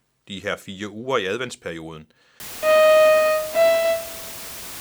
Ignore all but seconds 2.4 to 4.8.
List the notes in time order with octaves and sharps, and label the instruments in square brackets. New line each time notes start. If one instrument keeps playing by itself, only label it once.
[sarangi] D#5
E5